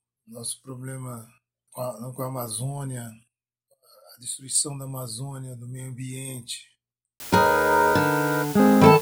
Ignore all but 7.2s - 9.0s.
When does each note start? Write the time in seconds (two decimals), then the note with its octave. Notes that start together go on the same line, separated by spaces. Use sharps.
7.32 D#2 D#4 G#4 A#4 B4
7.95 D3
8.55 G#3 C4 G#4
8.81 D#3 E4 A4 A5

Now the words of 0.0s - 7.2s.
nosso problema com a, com a Amazônia, a destruição da Amazônia, do meio ambiente,